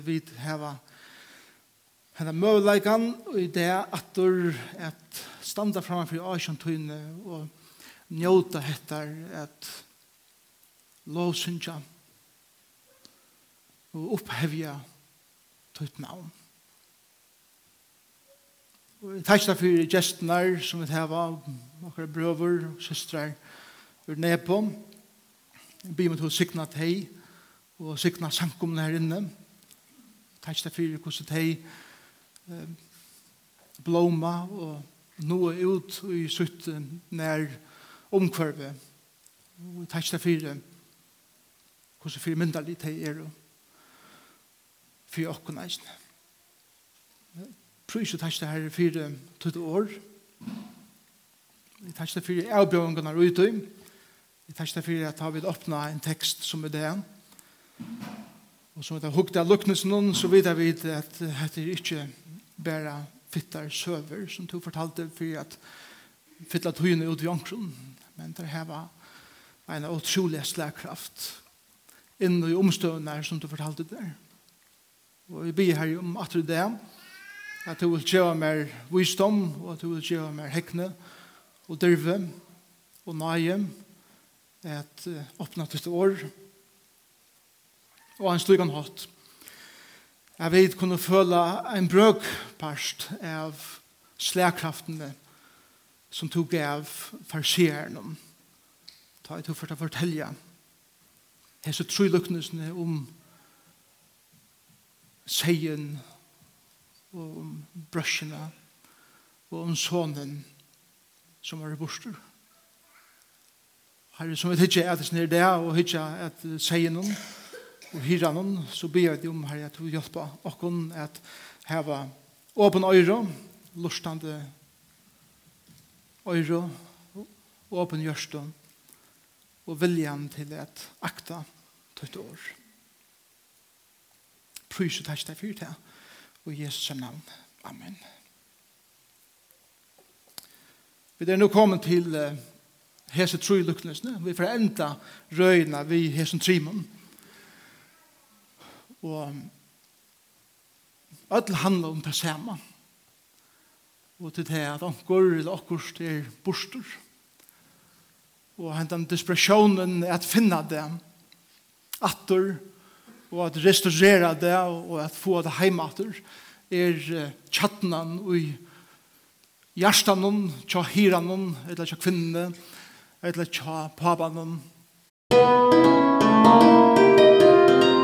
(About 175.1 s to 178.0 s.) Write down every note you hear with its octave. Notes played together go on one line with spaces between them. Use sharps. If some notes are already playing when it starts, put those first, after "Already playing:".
B3
E4
C#4
A3
A#3
E4
G4
D#5
F4
C4
A#5